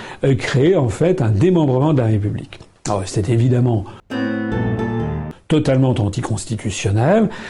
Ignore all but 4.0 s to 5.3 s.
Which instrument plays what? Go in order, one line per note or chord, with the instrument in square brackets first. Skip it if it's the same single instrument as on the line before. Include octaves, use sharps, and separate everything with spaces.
[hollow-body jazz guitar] A2 B3 C4
[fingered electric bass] A#1 G2 A#2 [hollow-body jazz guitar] A4
[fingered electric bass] A#2 [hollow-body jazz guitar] A4
[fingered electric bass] D#2 [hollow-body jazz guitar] G#3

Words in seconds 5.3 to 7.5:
totalement anticonstitutionnel,